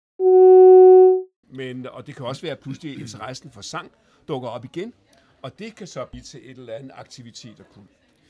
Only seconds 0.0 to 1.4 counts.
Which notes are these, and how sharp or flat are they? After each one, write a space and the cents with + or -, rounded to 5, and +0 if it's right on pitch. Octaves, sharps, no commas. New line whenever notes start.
F#4 +5